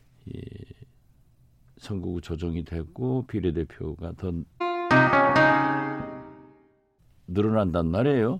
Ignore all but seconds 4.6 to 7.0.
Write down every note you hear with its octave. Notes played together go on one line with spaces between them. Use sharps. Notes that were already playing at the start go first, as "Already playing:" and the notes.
Already playing: F4
C3 D#4
C#4
C#3 D#4